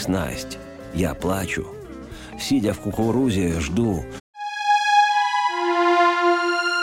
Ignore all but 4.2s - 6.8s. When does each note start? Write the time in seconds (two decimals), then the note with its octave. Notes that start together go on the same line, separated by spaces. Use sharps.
4.34 G#5
5.06 B5
5.47 F4
6.10 F6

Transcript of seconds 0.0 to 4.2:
снасть. Я плачу. Сидя в кукурузе, жду,